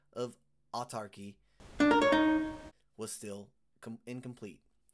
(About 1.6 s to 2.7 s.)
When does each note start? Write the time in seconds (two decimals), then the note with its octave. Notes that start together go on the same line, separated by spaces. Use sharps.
1.80 D4
1.91 A#4
2.02 C#5
2.12 D#4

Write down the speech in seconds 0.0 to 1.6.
of autarchy